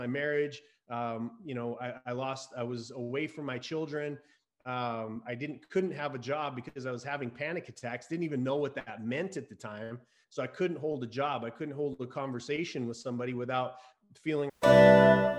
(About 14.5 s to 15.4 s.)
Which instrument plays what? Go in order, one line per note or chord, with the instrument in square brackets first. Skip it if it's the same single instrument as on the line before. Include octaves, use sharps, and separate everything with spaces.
[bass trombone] C2 [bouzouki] D4 [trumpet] B4 [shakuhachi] E5